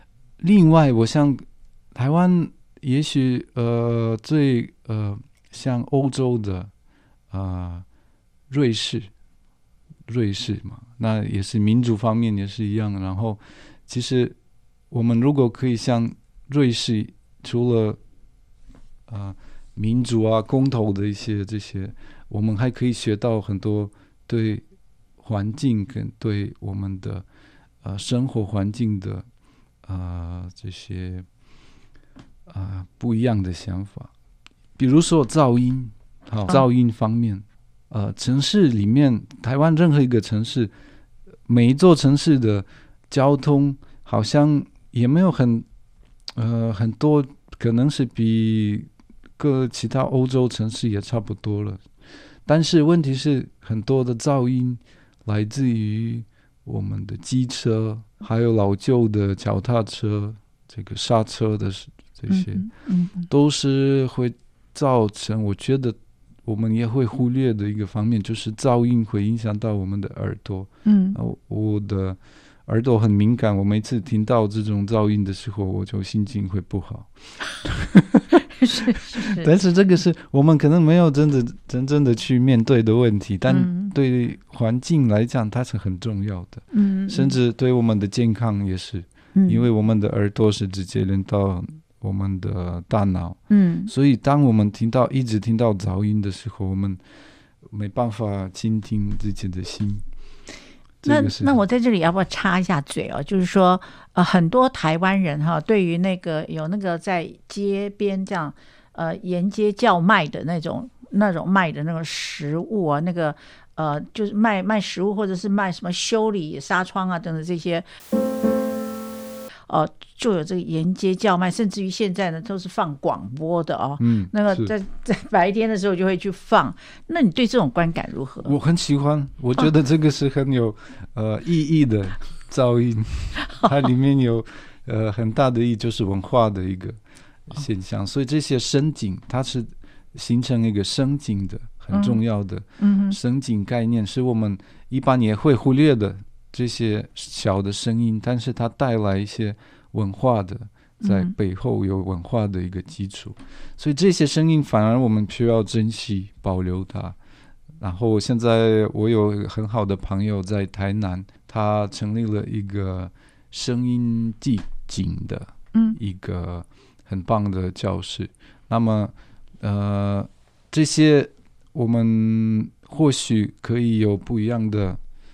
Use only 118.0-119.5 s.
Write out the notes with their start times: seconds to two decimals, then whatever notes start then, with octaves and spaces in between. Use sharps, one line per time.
118.12 A3 C4
118.43 A3 C4